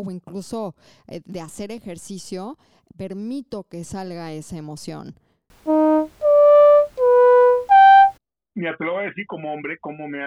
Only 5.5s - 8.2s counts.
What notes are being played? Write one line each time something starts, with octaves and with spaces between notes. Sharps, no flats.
D#4
D5
B4
G5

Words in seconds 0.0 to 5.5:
o incluso eh, de hacer ejercicio, permito que salga esa emoción.